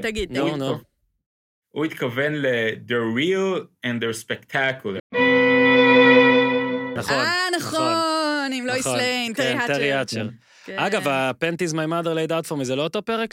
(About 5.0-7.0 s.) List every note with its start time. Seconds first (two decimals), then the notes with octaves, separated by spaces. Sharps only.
5.14 C3 B4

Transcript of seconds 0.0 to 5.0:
תגיד, נו, תגיד. נו. הוא התכוון ל-they're real and they're spectacular.